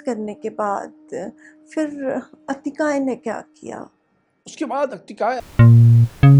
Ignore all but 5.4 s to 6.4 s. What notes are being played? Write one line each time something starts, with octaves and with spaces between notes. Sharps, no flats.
A#2
C#3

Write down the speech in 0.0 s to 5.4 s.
करने के बाद फिर अतिकाय ने क्या किया? उसके बाद अतिकाय